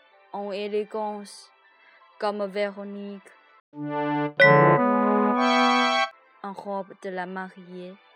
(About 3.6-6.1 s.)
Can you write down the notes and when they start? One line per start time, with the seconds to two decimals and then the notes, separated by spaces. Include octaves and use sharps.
3.75 D3 D4
4.40 D3 E3 F3 G#3 C#5 B6
4.78 G#3 B3
5.36 E5 G5 C#6